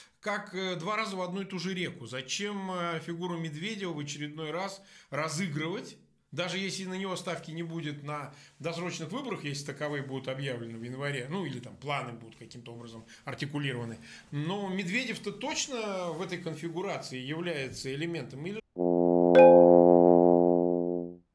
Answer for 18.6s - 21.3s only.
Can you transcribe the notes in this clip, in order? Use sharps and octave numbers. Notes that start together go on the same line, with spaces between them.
F2
C5 G#5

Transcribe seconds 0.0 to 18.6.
как э, два раза в одну и ту же реку. Зачем э, фигуру Медведева в очередной раз разыгрывать? Даже если на него ставки не будет на досрочных выборах, если таковые будут объявлены в январе, ну или там планы будут каким-то образом артикулированы, но Медведев-то точно в этой конфигурации является элементом, или